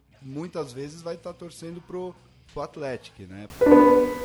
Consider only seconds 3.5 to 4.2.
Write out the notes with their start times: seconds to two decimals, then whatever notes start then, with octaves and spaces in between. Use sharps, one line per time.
3.61 B4
3.66 D4
3.71 B3